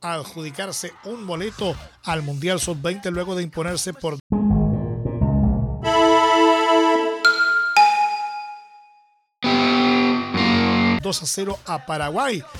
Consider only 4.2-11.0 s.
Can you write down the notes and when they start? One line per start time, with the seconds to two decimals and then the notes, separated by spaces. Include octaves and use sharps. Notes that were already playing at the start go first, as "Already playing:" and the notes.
4.32 G#3
4.50 G#1
4.73 A#2
5.05 A#2
5.21 C#2
5.43 A#1
5.84 E4 A4 E5 B5
7.25 F6
7.77 G#5
9.44 B3 G4
10.34 F#2 A#3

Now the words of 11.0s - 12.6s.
2 a 0 a Paraguay